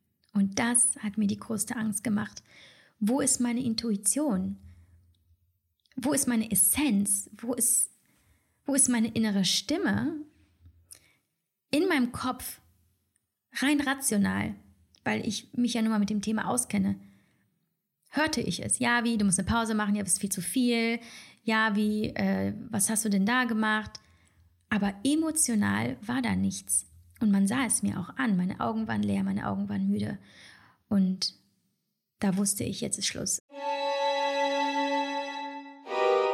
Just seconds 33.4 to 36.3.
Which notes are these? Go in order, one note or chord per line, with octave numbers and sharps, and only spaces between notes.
C#4 A5 G#6 B6
A#3 F#4 G4 A#4 B4 D#5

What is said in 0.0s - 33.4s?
Und das hat mir die größte Angst gemacht. Wo ist meine Intuition? Wo ist meine Essenz? Wo ist, wo ist meine innere Stimme? In meinem Kopf, rein rational, weil ich mich ja nun mal mit dem Thema auskenne, hörte ich es. Ja, wie, du musst eine Pause machen, ja, das ist viel zu viel. Ja, wie, äh, was hast du denn da gemacht? Aber emotional war da nichts. Und man sah es mir auch an. Meine Augen waren leer, meine Augen waren müde. Und da wusste ich, jetzt ist Schluss.